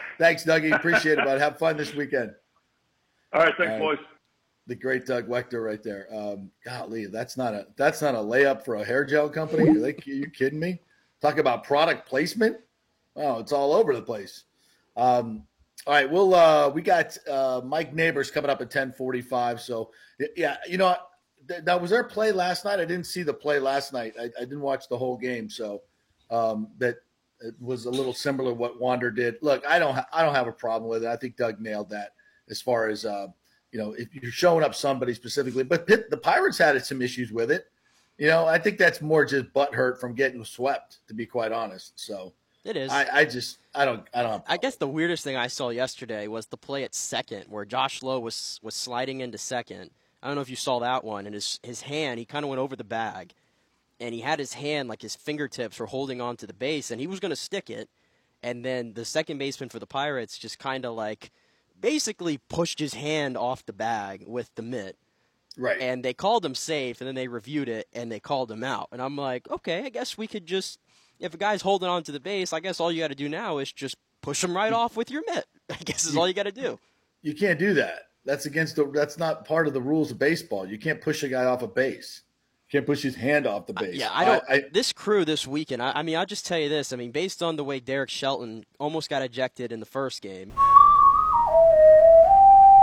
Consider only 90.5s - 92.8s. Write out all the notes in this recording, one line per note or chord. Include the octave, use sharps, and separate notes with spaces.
C#6
D6
C#6
D#6
A#5
D#5
E5
D#5
E5
G5